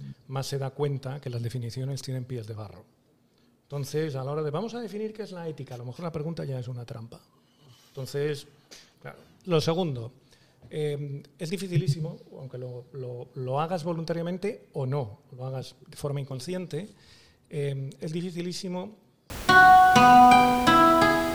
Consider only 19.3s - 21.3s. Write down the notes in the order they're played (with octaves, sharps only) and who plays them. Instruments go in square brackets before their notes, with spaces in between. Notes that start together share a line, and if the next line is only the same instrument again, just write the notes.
[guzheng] F#4
B3
G5
E4
G#4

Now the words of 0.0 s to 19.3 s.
más se da cuenta que las definiciones tienen pies de barro. Entonces, a la hora de vamos a definir qué es la ética, a lo mejor la pregunta ya es una trampa. Entonces, claro. Lo segundo, eh, es dificilísimo, aunque lo, lo hagas voluntariamente o no, lo hagas de forma inconsciente, Em, es dificilísimo